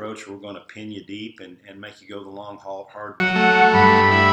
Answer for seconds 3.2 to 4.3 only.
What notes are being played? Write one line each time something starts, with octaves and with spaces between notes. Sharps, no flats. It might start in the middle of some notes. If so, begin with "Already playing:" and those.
Already playing: F#3 F#5
A3
G2 B5
E4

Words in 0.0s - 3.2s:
approach. We're going to pin you deep and, and make you go the long haul, hard